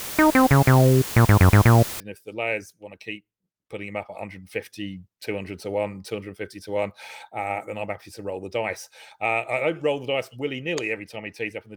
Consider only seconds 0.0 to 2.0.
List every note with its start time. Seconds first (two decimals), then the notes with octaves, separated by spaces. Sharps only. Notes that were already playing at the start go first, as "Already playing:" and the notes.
0.19 D#4
0.35 C4
0.51 C#3
0.67 C3
1.16 A#2
1.29 G#2
1.41 F#2
1.53 G#2
1.65 A#2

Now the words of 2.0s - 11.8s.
And if the Layers want to keep putting him up at 150, 200 to 1, 250 to 1, uh, then I'm happy to roll the dice. Uh, I don't roll the dice willy nilly every time he tees up in the